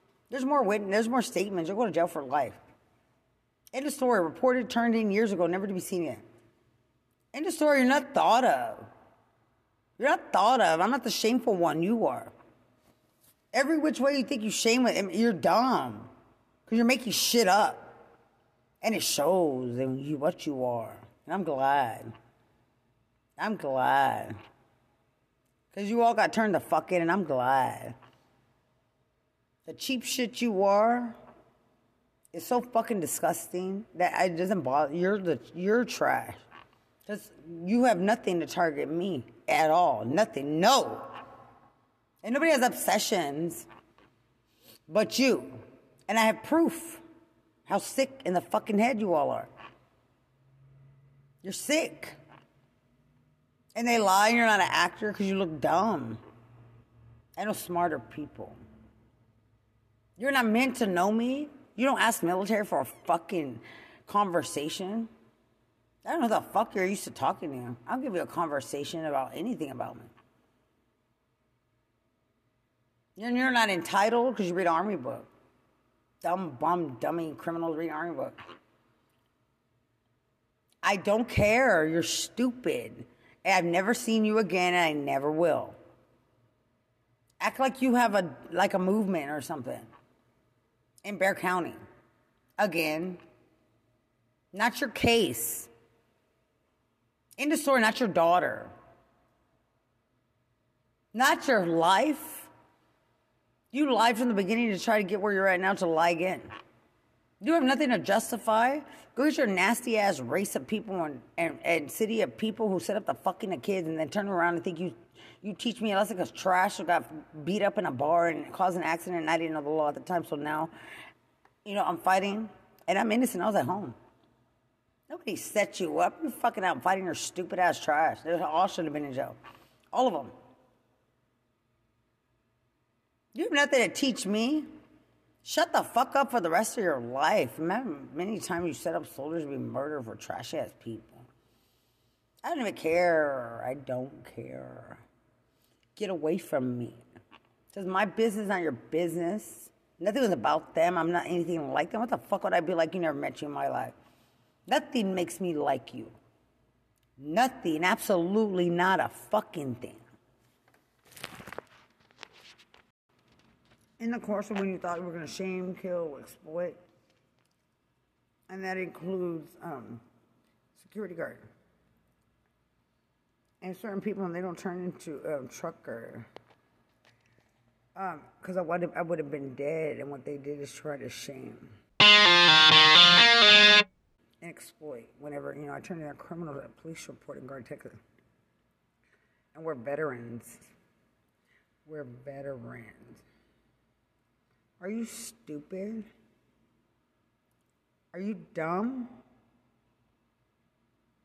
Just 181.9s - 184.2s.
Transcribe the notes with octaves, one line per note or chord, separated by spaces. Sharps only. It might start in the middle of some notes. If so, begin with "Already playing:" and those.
G#3
F3
D#3
D#3
F3
A#3
G#3